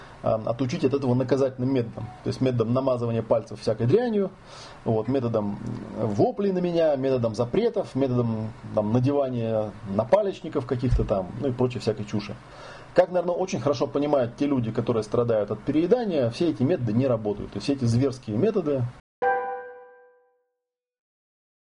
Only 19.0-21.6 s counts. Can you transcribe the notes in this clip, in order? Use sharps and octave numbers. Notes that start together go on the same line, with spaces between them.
B4 G5